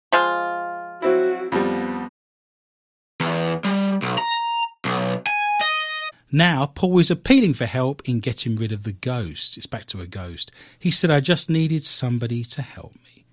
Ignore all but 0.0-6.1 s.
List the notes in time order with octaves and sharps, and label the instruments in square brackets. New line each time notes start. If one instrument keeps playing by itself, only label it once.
[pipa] F3 G#3 F4
[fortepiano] F#3 C4 E4 [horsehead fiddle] F#4
[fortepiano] F2 F3 G3 [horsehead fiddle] B3
[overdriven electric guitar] E2
G3
B1
A#5
B1
G#5
D#5